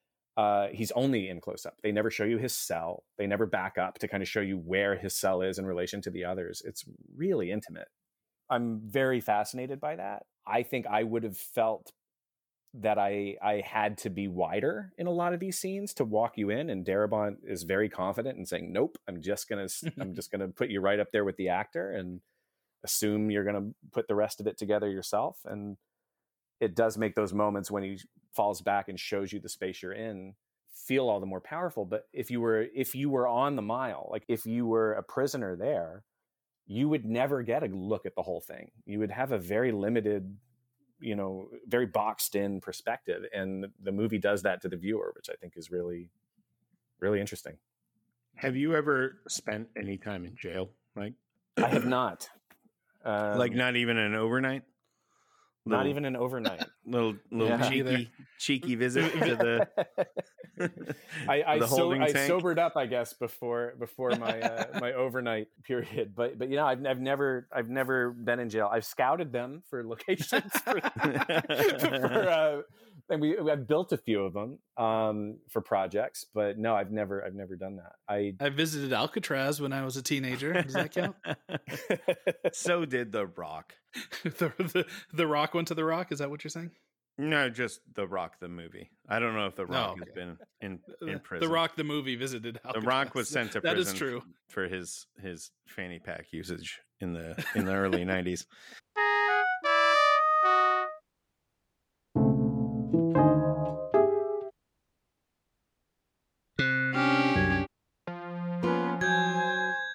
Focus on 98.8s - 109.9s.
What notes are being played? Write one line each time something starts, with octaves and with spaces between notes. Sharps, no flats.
G#4 A#5
F#5
E4 D5
D#5
F#4
C#2 B2 A3 C4
E3
D2 D#3 C5 D#5 G#5
G4 G#4 E5
C3 F#6
C#4 D4 G4 F6
C2 F#2 G#6
F3
A#3 B3 C#4 F4 B4
F#3 C5 G#5 G6 G#6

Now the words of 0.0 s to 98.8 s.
uh, he's only in close up. They never show you his cell. They never back up to kind of show you where his cell is in relation to the others. It's really intimate. I'm very fascinated by that. I think I would have felt that I I had to be wider in a lot of these scenes to walk you in, and Darabont is very confident in saying, "Nope, I'm just gonna I'm just gonna put you right up there with the actor and assume you're gonna put the rest of it together yourself." And it does make those moments when he falls back and shows you the space you're in feel all the more powerful. But if you were if you were on the mile like if you were a prisoner there you would never get a look at the whole thing. You would have a very limited you know very boxed in perspective. And the movie does that to the viewer which i think is really really interesting. Have you ever spent any time in jail mike? I have not. Um, like not even an overnight Little, Not even an overnight. little little yeah. cheeky cheeky visit to the. I I, the so, I sobered up, I guess, before before my uh, my overnight period. But but you know, I've I've never I've never been in jail. I've scouted them for locations for, for uh, and we I've built a few of them um, for projects. But no, I've never I've never done that. I I visited Alcatraz when I was a teenager. Does that count? so did the Rock. the, the the Rock went to the Rock. Is that what you're saying? No, just The Rock the movie. I don't know if The Rock has been in in prison. The Rock the movie visited. Alcatraz. The Rock was sent to prison. That is true for his his fanny pack usage in the in the early '90s.